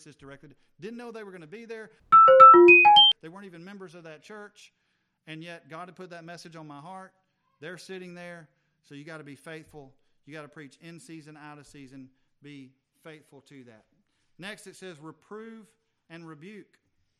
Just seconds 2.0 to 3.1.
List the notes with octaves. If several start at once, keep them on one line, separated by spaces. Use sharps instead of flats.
E6
C5
E6
F4
D#7
G#5
G7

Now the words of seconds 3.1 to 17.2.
They weren't even members of that church. And yet, God had put that message on my heart. They're sitting there. So you got to be faithful. You got to preach in season, out of season. Be faithful to that. Next, it says reprove and rebuke.